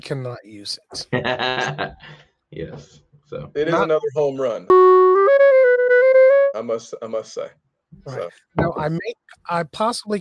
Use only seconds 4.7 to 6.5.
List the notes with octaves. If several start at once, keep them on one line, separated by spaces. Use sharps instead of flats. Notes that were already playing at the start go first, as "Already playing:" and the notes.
Already playing: F#4
G4
C#5
C#5
C5
B4
B4
B4
C5
C5
C#5